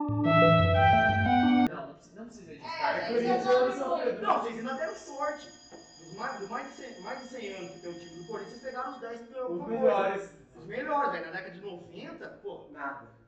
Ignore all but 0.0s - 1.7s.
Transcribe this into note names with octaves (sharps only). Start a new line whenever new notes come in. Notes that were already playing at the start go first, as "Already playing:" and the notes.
Already playing: D4
A2
E3 E5
E3
F#2
G2 G5
A3
G2
B3 F#5
D4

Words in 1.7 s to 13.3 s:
Não, não precisa, não precisa disso, É, a É gente já São sabe Pedro. Não, vocês ainda deram sorte. Dos mais, dos mais, de 100, mais de 100 anos que tem o time do Corinthians, vocês pegaram os 10 que ganhou Os alguma coisa. melhores. Os melhores, velho. Na década de 90, pô, Nada.